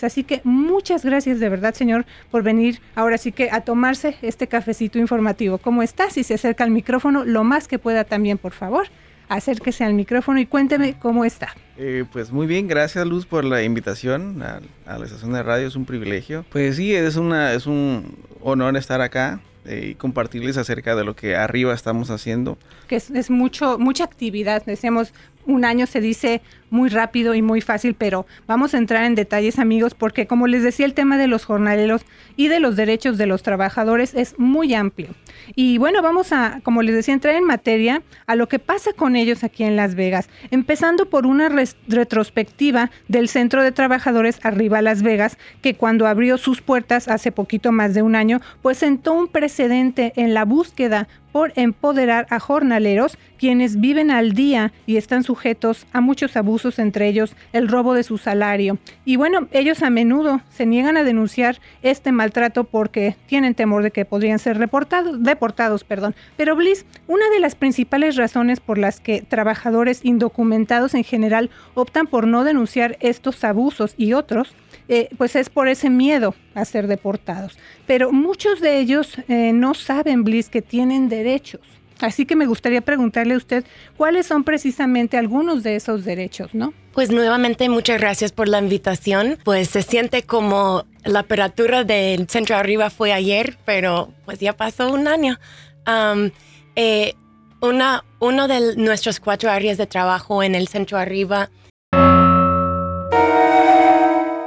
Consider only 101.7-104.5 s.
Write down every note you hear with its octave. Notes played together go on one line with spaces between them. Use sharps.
F2 C#5 E6
D#4 E4 A#4 F#5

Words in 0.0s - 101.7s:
Así que muchas gracias de verdad, señor, por venir ahora sí que a tomarse este cafecito informativo. ¿Cómo está? Si se acerca al micrófono, lo más que pueda también, por favor. Acérquese al micrófono y cuénteme cómo está. Eh, pues muy bien, gracias Luz por la invitación a, a, la estación de radio, es un privilegio. Pues sí, es, una, es un honor estar acá eh, y compartirles acerca de lo que arriba estamos haciendo. Que es, es, mucho, mucha actividad, decíamos, un año se dice muy rápido y muy fácil, pero vamos a entrar en detalles amigos porque como les decía el tema de los jornaleros y de los derechos de los trabajadores es muy amplio. Y bueno, vamos a, como les decía, entrar en materia a lo que pasa con ellos aquí en Las Vegas, empezando por una retrospectiva del Centro de Trabajadores Arriba Las Vegas, que cuando abrió sus puertas hace poquito más de un año, pues sentó un precedente en la búsqueda por empoderar a jornaleros quienes viven al día y están sujetos a muchos abusos, entre ellos el robo de su salario. Y bueno, ellos a menudo se niegan a denunciar este maltrato porque tienen temor de que podrían ser reportados, deportados. Perdón. Pero Bliss, una de las principales razones por las que trabajadores indocumentados en general optan por no denunciar estos abusos y otros eh, pues es por ese miedo a ser deportados. Pero muchos de ellos eh, no saben, Bliss, que tienen derechos. Así que me gustaría preguntarle a usted cuáles son precisamente algunos de esos derechos, ¿no? Pues nuevamente muchas gracias por la invitación. Pues se siente como la apertura del centro arriba fue ayer, pero pues ya pasó un año. Eh, una, uno de nuestros cuatro áreas de trabajo en el centro arriba,